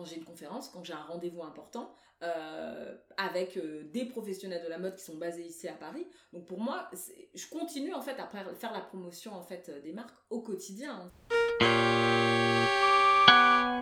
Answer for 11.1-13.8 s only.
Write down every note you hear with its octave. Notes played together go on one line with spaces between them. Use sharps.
A#4
A#2 G4 C#5
D6
B3 F#5 G#5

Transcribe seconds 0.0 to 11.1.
j'ai une conférence, quand j'ai un rendez-vous important, euh, avec des professionnels de la mode qui sont basés ici à Paris. Donc pour moi, je continue en fait à faire la promotion en fait des marques au quotidien en